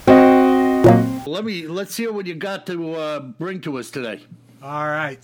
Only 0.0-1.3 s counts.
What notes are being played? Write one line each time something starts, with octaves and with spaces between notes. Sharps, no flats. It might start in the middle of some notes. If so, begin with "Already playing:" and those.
C4 F#4 D#5
A#2 F#3 A#3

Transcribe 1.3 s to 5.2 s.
Let me let's hear what you got to uh, bring to us today. All right.